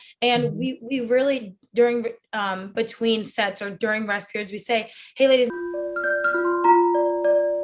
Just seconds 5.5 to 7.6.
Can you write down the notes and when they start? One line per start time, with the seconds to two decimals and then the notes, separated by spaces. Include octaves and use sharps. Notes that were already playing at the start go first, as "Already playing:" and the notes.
Already playing: F4 G6
5.74 D5
5.96 F6
6.04 D5 G6
6.24 F6
6.34 F4
6.45 C6
6.64 F4 A#5
6.94 D5
7.24 D5